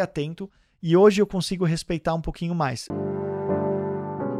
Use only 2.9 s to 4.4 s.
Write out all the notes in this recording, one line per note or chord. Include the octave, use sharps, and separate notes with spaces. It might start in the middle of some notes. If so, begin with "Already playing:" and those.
Already playing: G2 D3 F3 G3 A3 D4
G2 D3 F3 A3 D4
B2 G#3 C#4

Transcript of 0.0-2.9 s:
atento. E hoje eu consigo respeitar um pouquinho mais.